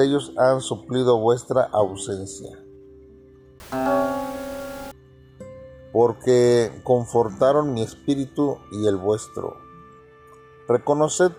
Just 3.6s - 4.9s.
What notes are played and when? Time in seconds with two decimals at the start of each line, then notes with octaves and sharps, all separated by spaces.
3.72 C3
3.86 C#4